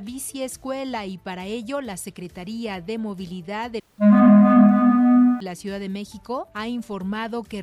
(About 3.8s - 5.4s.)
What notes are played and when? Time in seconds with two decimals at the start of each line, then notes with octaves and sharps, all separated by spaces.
4.01 G#3
4.12 B3
4.22 G#3
4.42 B3
4.55 G#3
4.68 B3
4.84 B3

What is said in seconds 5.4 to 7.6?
la Ciudad de México ha informado que